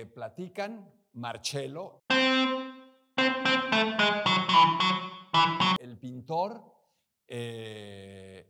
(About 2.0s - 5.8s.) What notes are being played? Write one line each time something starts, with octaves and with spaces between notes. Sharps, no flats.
C4
C4
C4
A3
G#3
F#3
F#3
E3
F#3
E3
F#3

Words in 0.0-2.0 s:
platican, Marcello,